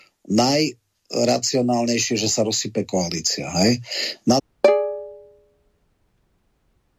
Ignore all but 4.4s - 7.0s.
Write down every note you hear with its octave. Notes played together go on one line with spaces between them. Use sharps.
G#4 D5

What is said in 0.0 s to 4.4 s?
Najracionálnejšie, že sa rozsype koalícia. Hej? Na